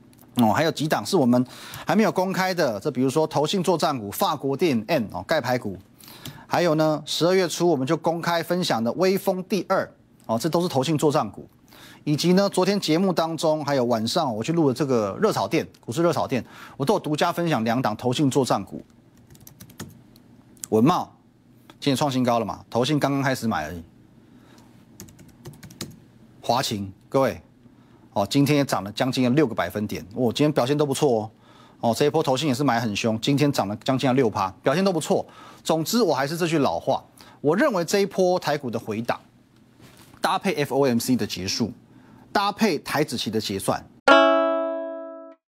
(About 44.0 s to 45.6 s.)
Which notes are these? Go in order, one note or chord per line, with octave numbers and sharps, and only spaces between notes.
C#4 E4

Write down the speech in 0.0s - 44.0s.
哦，还有几档是我们 还没有公开的，这比如说投信作战股法国电 N 哦盖牌股，还有呢十二月初我们就公开分享的微风第二哦，这都是投信作战股，以及呢昨天节目当中还有晚上我去录的这个热炒店股市热炒店，我都有独家分享两档投信作战股，文茂今天创新高了嘛，投信刚刚开始买而已，华勤各位。哦，今天也涨了将近六个百分点，哦，今天表现都不错哦。哦，这一波头信也是买很凶，今天涨了将近六趴，表现都不错。总之，我还是这句老话，我认为这一波台股的回档，搭配 FOMC 的结束，搭配台子期的结算，